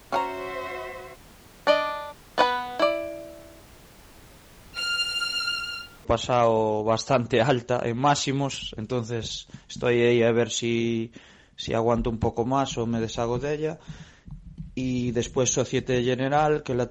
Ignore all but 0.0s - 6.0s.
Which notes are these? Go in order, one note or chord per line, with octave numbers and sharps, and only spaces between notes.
C#4 F#4 C5 E5 F#5 A#5
D4 D5 D#5
B3 B4 F#5 B5
E4 D5
F6